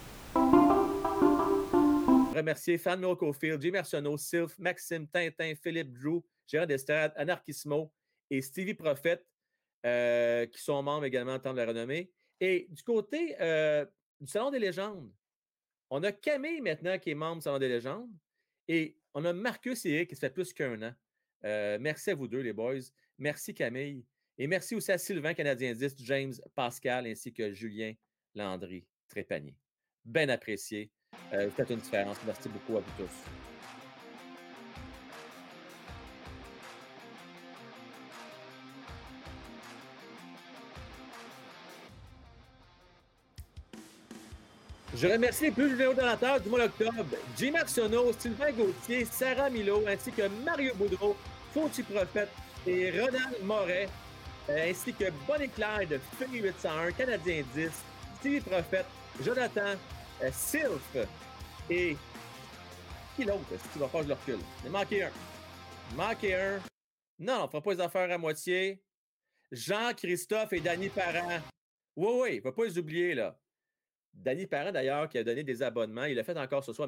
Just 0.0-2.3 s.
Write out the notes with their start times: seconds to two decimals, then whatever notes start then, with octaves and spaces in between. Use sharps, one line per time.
0.36 C4 E4
0.53 D4 F4
0.70 E4 G4
1.04 E4 G4
1.22 D4 F4
1.39 E4 G4
1.73 D4 F4
2.08 C4 E4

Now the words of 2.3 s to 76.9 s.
remercier Fan Field, Jim Arsenault, Sylph, Maxime, Tintin, Philippe Drew, Gérard Estrade, Anarchismo et Stevie Prophet, euh, qui sont membres également en temps de la renommée. Et du côté euh, du Salon des légendes, on a Camille maintenant qui est membre du Salon des légendes. Et on a Marcus et Eric qui se fait plus qu'un an. merci à vous deux, les boys. Merci Camille. Et merci aussi à Sylvain, Canadien 10, James Pascal, ainsi que Julien Landry, Trépanier. Bien apprécié. Euh, vous faites une différence. Merci beaucoup à vous tous. Je remercie les plus généraux donateurs du mois d'octobre, Jim Arsenault, Sylvain Gauthier, Sarah Milo, ainsi que Mario Boudreau, Fauti Prophète et Ronald Moret, euh, ainsi que Bonnie Clyde, Philly 801, Canadien 10, Stevie Prophète, Jonathan, euh, Sylph et qui l'autre? Si tu vas pas, je le recule? Il manqué un. Manqué un. Non, on ne fera pas les affaires à moitié. Jean-Christophe et Danny Parent. Oui, oui, il ne va pas les oublier, là. Danny Parent, d'ailleurs, qui a donné des abonnements. Il l'a fait encore ce soir.